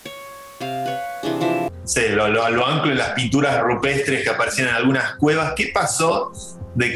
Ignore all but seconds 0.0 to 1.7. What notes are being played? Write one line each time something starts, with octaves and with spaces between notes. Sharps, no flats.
C#5
C3 F5
B4 C#5
C3 E3 D4 G#4
E3 F3 E5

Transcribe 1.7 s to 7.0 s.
sé, lo, lo, lo anclo en las pinturas rupestres que aparecían en algunas cuevas. ¿Qué pasó de